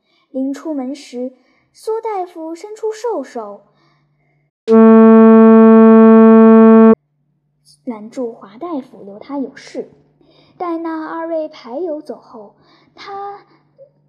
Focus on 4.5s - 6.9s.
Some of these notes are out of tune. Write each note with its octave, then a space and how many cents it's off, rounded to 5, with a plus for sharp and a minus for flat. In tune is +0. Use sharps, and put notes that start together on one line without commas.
A3 +25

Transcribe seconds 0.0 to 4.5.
临出门时，苏大夫伸出瘦手。